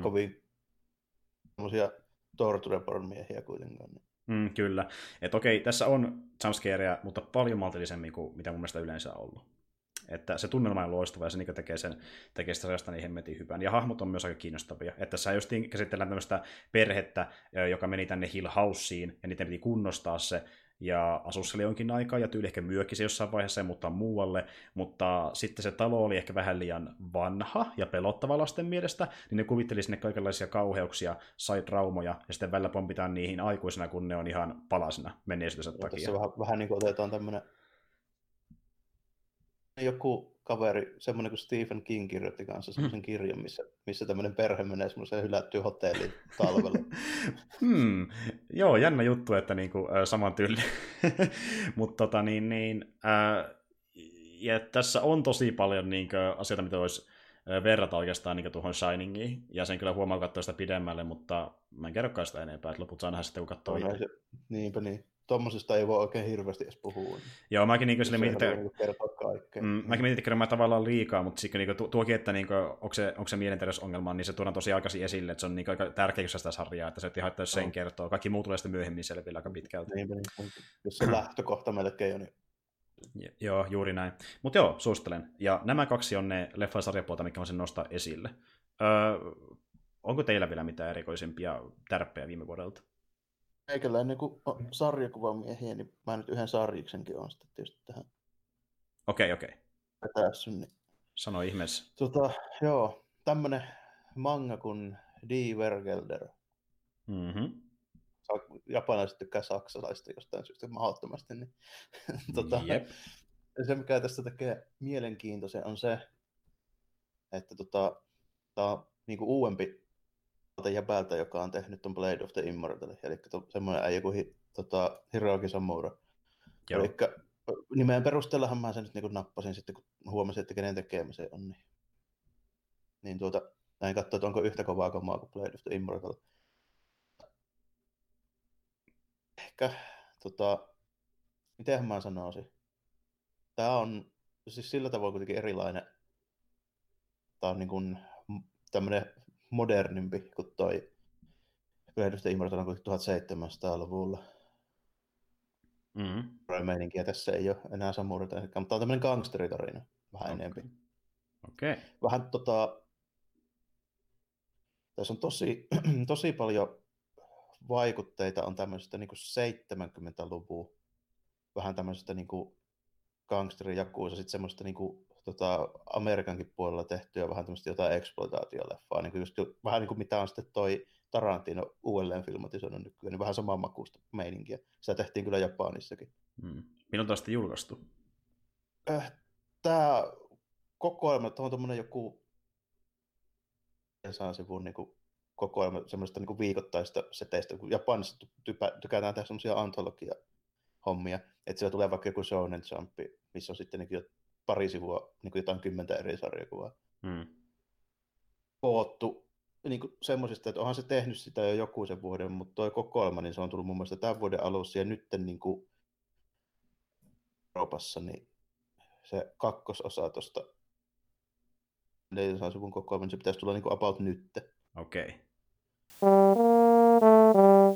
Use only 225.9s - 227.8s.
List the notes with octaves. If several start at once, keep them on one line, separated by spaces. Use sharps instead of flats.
G3
A#3
A3
G3